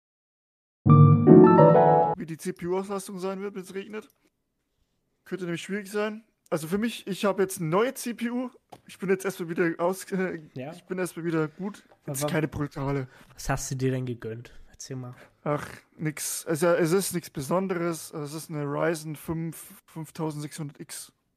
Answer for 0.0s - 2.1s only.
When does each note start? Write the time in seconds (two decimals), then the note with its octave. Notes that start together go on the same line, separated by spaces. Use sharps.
0.86 G#2 D3 D#3 A#3 D6
1.27 F3 A3 C#4 D#4 E4 F#4
1.44 A5 E6
1.58 D#3 B4 C#5 D5 A#5
1.74 A4 B4 E5 F#5 G#5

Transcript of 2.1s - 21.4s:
wie die CPU-Auslastung sein wird, wenn es regnet. Könnte nämlich schwierig sein. also für mich, ich habe jetzt eine neue CPU. Ich bin jetzt erstmal wieder aus. Äh, Ja. Ich bin erstmal wieder gut. Jetzt Aber- keine brutale. Was hast du dir denn gegönnt? Erzähl mal. Ach, nix. Also, es ist nichts Besonderes. Es ist eine Ryzen 5 5600X.